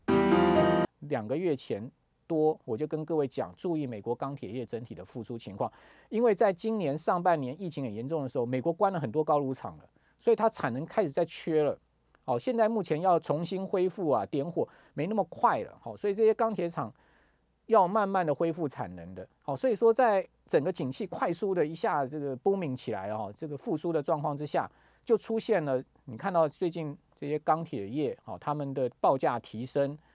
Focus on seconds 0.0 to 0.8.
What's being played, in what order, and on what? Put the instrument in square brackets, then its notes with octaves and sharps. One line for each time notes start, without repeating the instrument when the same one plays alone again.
[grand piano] E2 G3 G4
E2 F3 F4
E2 D#3 D#4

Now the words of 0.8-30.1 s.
两个月前多，我就跟各位讲，注意美国钢铁业整体的复苏情况，因为在今年上半年疫情很严重的时候，美国关了很多高炉厂了，所以它产能开始在缺了。好，现在目前要重新恢复啊，点火没那么快了。好，所以这些钢铁厂要慢慢的恢复产能的。好，所以说在整个景气快速的一下这个 booming 起来哦，这个复苏的状况之下。就出现了，你看到最近这些钢铁业哦，他们的报价提升